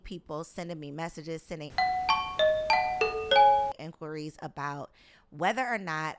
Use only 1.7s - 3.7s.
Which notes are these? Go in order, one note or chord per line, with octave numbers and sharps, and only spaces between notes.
F#5
A5 C#6
D#5
F#5 A5
A4
C#5 G#5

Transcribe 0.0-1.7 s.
people sending me messages, sending